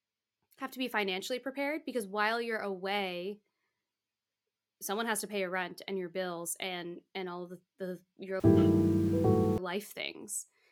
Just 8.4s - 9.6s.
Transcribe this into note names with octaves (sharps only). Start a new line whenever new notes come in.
G2 D#3 F#3 A3 E4 G4
B4
G2 D#3 F#3 A3 F#4 A4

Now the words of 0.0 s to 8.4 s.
have to be financially prepared because while you're away, someone has to pay your rent and your bills and and all the, the your